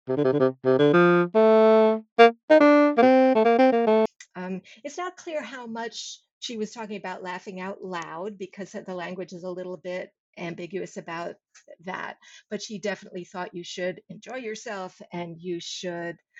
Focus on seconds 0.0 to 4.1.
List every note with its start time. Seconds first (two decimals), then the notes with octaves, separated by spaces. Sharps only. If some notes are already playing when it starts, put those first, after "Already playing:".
0.09 C3
0.17 D3
0.24 C3
0.33 D3
0.40 C3
0.65 C3
0.79 D3
0.93 F3
1.35 A3
2.19 A#3
2.50 D#4
2.61 D4
2.98 A#3
3.02 C4
3.35 A3
3.45 A#3
3.59 C4
3.72 A#3
3.87 A3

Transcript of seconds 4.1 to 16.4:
Um, it's not clear how much she was talking about laughing out loud because the language is a little bit ambiguous about that but she definitely thought you should enjoy yourself and you should